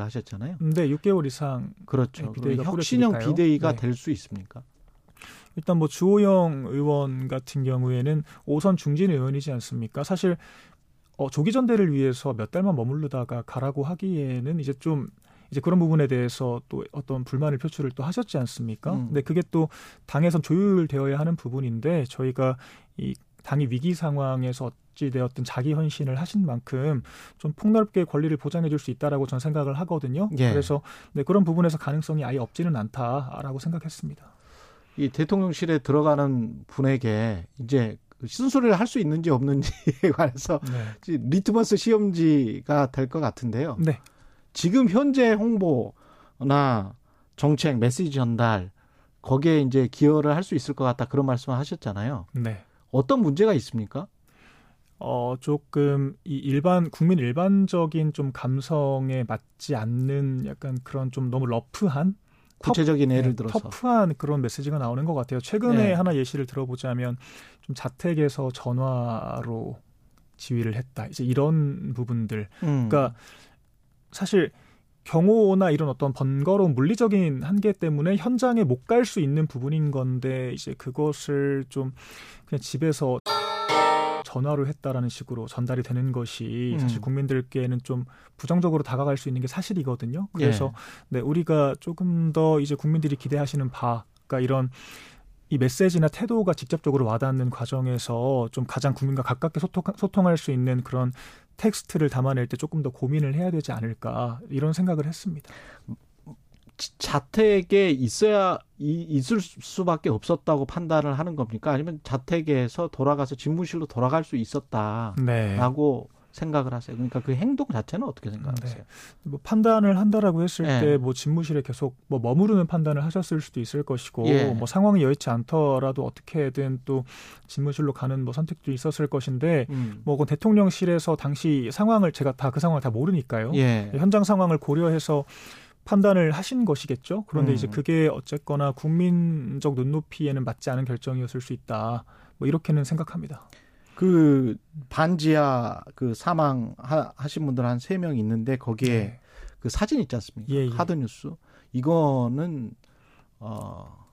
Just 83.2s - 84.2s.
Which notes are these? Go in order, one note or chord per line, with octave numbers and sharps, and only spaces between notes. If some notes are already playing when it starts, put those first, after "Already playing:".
G#3 G#4 A4 D5
D#3 G#3 A3 C4 D#4 A#4 D5 E5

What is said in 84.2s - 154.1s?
전화로 했다라는 식으로 전달이 되는 것이 음. 사실 국민들께는 좀 부정적으로 다가갈 수 있는 게 사실이거든요. 그래서 예. 네, 우리가 조금 더 이제 국민들이 기대하시는 바, 그러니까 이런 이 메시지나 태도가 직접적으로 와닿는 과정에서 좀 가장 국민과 가깝게 소통, 소통할 수 있는 그런 텍스트를 담아낼 때 조금 더 고민을 해야 되지 않을까 이런 생각을 했습니다. 자택에 있어야 있을 수밖에 없었다고 판단을 하는 겁니까? 아니면 자택에서 돌아가서 집무실로 돌아갈 수 있었다라고 네. 생각을 하세요? 그러니까 그 행동 자체는 어떻게 생각하세요? 네. 뭐 판단을 한다라고 했을 네. 때뭐 집무실에 계속 뭐 머무르는 판단을 하셨을 수도 있을 것이고 예. 뭐 상황이 여의치 않더라도 어떻게든 또 집무실로 가는 뭐 선택도 있었을 것인데 음. 뭐 대통령실에서 당시 상황을 제가 다그 상황을 다 모르니까요. 예. 현장 상황을 고려해서 판단을 하신 것이겠죠. 그런데 음. 이제 그게 어쨌거나 국민적 눈높이에는 맞지 않은 결정이었을 수 있다. 뭐 이렇게는 생각합니다. 그 반지하 그 사망 하신 분들 한세명 있는데 거기에 네. 그 사진 있지 않습니까? 예, 예. 하드 뉴스. 이거는 어